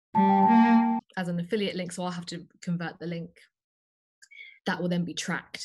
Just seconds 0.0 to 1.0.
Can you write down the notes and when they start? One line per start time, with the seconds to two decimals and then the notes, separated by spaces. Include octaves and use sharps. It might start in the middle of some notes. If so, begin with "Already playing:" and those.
0.15 G3 A5
0.29 G5
0.43 A5
0.48 A#3